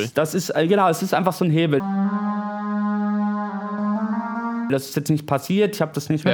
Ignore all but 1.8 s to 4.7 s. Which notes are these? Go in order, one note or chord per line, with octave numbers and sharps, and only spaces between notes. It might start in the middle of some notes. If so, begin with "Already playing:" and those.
Already playing: G3
G#3
G3
G#3
G#3
A3
A#3
A#3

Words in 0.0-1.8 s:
Das, das, ist, äh, genau, es ist einfach so ein Hebel.